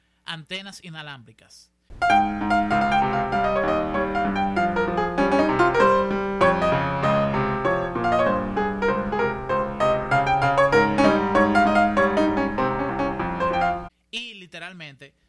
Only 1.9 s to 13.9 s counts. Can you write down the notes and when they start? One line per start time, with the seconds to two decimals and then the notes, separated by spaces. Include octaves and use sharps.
2.02 F5
2.09 G#2 G5
2.41 G#2
2.50 F5
2.71 C#2 F5
2.81 F5
2.92 G5
3.02 C3
3.13 F5
3.32 G3 F5
3.44 D#5
3.56 C#5
3.63 D#2 D#5
3.94 G3 C#5
4.15 F5
4.25 G2
4.36 G5
4.56 F3 F5
4.76 A#4
4.88 F3
4.97 G#4
5.18 G3 C#4
5.31 C#4
5.39 D#4
5.49 C3
5.59 F4
5.74 A#4
5.80 G3 C5
6.11 G3
6.41 F2 C#5
6.62 D#5
6.72 C#3
7.03 C#2 D#5
7.34 C3
7.65 F3 C#5
7.95 A#2
8.04 F5
8.12 D#5
8.19 C#5
8.26 G2 C5
8.56 G2 G#4
8.82 A#4
8.88 C#2 C5
9.12 G#4
9.19 C3 A#4
9.49 C#2 C5
9.80 C3 D#5
10.11 C#3 F5
10.27 G5
10.42 C#3 F5
10.58 C#5
10.72 G#2 A#4
10.98 C#4
11.04 G3 D#4
11.35 G#2 C#5
11.55 F5
11.65 G#2 D#5
11.75 F5
11.97 G3 C#5
12.17 D#4
12.27 G#2
12.37 C#4
12.58 C3 C4
12.79 C#4
12.89 C2
12.99 C#4
13.20 F2
13.40 C5
13.51 F3 G5
13.61 F5